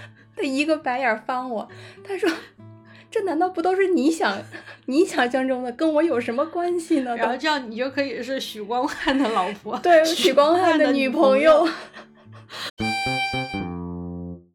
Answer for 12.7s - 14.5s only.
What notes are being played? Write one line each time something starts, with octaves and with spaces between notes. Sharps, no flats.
A2 G5
C3
C3
G2
F2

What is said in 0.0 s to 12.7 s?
他一个白眼翻我，他说：“这难道不都是你想你想象中的，跟我有什么关系呢？”然后这样你就可以是许光汉的老婆，对许光汉的女朋友。